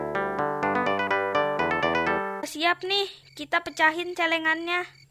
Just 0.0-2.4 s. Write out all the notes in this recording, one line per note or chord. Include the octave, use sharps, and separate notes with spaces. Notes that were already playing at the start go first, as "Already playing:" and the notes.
Already playing: D2 E4
G3
D3
G2 D4
B3
G2 D5
B4
G3 B4
D3 D5
E2 B4
A4
E2 D5
B4
G3 A4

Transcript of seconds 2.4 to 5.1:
siap nih, kita pecahin celengannya.